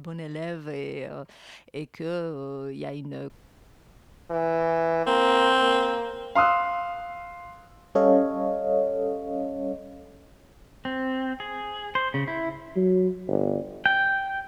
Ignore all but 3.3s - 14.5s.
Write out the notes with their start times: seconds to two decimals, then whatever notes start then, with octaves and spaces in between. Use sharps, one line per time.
4.31 E3
5.07 A#3 C4
5.62 A#3
6.35 F5 C6 D#6 E6 F#6
7.95 G3 C#4 A4 C#5 D#5 F5
10.85 C4
11.40 G#4
11.95 C5
12.14 C#3
12.28 E4
12.76 F#3
13.28 G1
13.86 G5